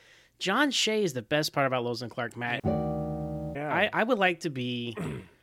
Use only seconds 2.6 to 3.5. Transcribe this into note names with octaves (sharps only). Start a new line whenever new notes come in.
D2 D#3 F#4 C#5 D5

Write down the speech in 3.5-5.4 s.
Yeah. I, I would like to be